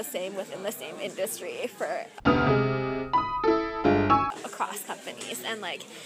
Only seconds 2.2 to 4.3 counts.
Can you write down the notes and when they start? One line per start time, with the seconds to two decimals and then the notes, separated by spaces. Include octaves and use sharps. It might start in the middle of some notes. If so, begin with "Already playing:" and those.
2.25 F1 D2 B3 D#6 F6
2.46 C3 G#3
3.13 B5 D#6
3.44 E4 A4
3.84 G1 D3 G#3 F4
4.10 G#5 C#6 E6